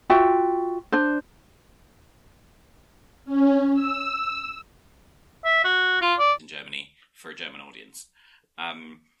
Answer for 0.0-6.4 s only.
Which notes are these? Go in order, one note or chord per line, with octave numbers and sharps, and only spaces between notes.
F4 F#4 E5 G5
D4 C5
C#4
E6
E5
F#4
F4
D5